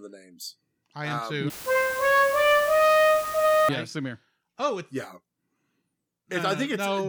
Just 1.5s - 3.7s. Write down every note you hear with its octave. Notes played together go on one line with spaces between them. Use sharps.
C5
C#5
D5
D#5
D#5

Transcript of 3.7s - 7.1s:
Yeah, I- same here. oh, it's Yeah, no, It's- I think it's no,